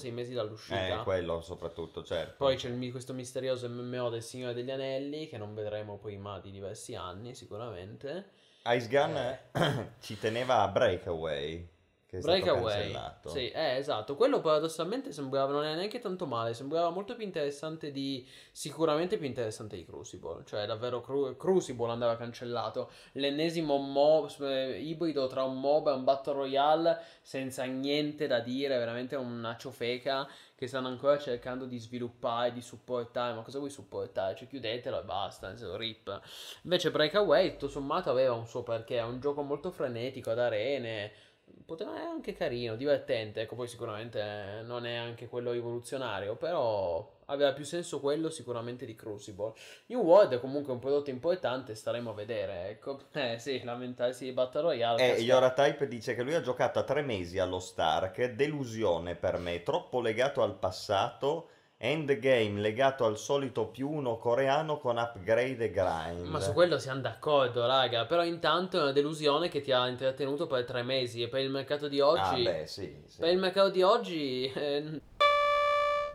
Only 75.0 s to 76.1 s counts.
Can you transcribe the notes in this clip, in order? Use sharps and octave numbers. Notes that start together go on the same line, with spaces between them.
D5